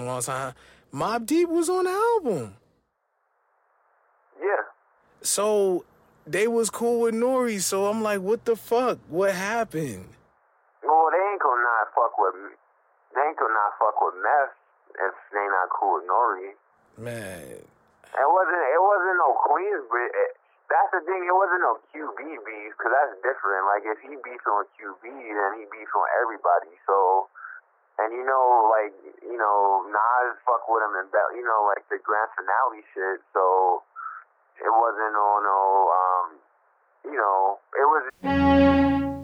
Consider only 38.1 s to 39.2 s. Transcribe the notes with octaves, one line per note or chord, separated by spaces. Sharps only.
E2 C#3 F#3 C#4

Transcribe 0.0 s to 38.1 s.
a long time. Mobb Deep was on the album, Yeah. so they was cool with Nori. So I'm like, what the fuck? What happened? Well, they ain't gonna not fuck with, they ain't gonna not fuck with meth if they not cool with Nori. Man, It wasn't. It wasn't no Queens, but it, that's the thing. It wasn't no QB beef because that's different. Like if he beefs on QB, then he beefs on everybody. So, and you know, like you know, Nas fuck with him and Bell. You know, like the grand finale shit. So it wasn't on no. Um, you know, it was